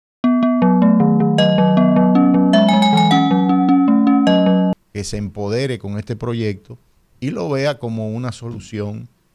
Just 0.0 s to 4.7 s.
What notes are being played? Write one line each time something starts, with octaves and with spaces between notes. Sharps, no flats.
B3
B3
F#3
A3
D#3
D#3
F#3 D#5
F#3
B3
F#3
C#4
F#3
G#3 E5
G#3 G#5
G#5
E3 G#5
C#4 F#5
F#3
C#4
C#4
A3
C#4
F#3 D#5
F#3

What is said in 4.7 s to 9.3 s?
que se empodere con este proyecto y lo vea como una solución